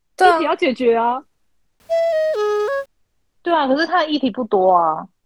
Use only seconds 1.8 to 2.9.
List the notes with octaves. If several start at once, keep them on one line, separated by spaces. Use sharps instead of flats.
E5
D#5
G#4
C#5